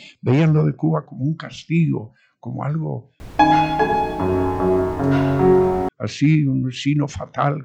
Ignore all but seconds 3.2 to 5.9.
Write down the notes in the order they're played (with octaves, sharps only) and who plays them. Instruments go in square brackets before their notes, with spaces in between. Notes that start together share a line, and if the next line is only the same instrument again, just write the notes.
[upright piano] D#3 G#5
A3 G#5
F#2
F#2
C#3
F#3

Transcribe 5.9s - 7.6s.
así, un sino fatal